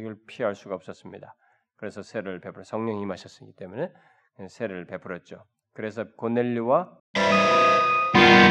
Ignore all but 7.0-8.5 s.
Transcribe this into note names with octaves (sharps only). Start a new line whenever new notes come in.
G3 B4 C5 E5
D#6
D#3 G3 B3 F4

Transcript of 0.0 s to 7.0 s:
이걸 피할 수가 없었습니다. 그래서 세례를 베풀어 성령이 마셨기 때문에 세례를 베풀었죠. 그래서 고넬류와